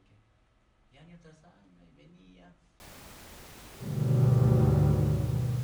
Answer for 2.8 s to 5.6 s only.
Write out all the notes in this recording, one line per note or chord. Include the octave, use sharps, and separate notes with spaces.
D2 G#2 B2 D#3 F#3 G3